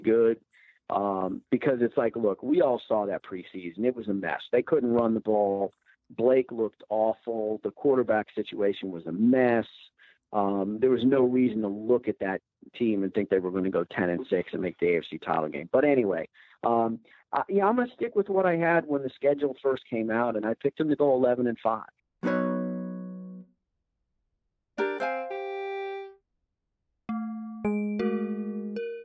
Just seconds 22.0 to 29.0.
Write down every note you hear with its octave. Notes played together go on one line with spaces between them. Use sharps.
F#3 B3 D#4 B4 C#5
D4 G4 A#4 D5
C4 C5 F5 G#5
G4
A3
G#3 D7
A3 F#4 A#4
A#4